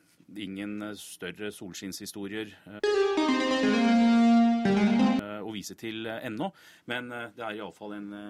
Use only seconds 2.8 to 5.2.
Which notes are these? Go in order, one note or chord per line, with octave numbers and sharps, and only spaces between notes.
G#4
G4
D#4
C4
C4
C4
G#3
A#3
G3
G#3
A#3
C4